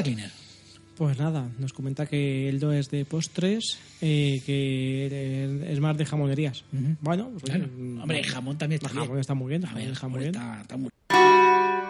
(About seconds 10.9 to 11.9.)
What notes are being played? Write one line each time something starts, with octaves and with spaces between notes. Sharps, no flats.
G3 F#4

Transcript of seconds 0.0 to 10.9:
Cleaner. Pues nada, nos comenta que el do es de postres, eh, que es más de jamonerías. Bueno, pues, Claro. mm, Hombre, el jamón también está el bien. jamón está muy bien, A ver, jamón el está jamón muy bien. está, está muy